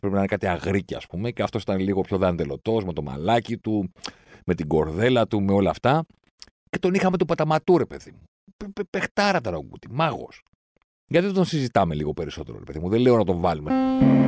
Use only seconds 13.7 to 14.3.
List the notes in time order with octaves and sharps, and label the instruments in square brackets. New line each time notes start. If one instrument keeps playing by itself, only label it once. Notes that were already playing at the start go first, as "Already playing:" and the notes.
Already playing: [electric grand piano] C4
[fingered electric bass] C#3 A3 C4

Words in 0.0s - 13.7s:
πρέπει να είναι κάτι αγρίκι, ας πούμε. Και αυτός ήταν λίγο πιο δαντελωτός με το μαλάκι του, με την κορδέλα του, με όλα αυτά. Και τον είχαμε το παταματούρε, παιδί μου. Πεχτάρα ήταν ο Γκούτι, μάγος. Γιατί δεν τον συζητάμε λίγο περισσότερο, παιδί μου. Δεν λέω να τον βάλουμε